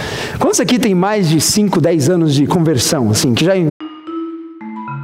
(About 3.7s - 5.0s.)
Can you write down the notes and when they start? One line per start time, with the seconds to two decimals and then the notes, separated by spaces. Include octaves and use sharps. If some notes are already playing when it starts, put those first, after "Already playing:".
3.80 D#4
4.07 E4
4.61 A3
4.76 B5
4.88 C#3